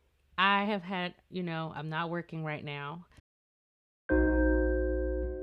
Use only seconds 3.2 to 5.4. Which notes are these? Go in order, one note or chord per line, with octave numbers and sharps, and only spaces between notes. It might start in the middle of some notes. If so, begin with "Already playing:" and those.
A#1 D#4 F#4 C5 G6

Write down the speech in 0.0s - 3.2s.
I have had, you know, I'm not working right now.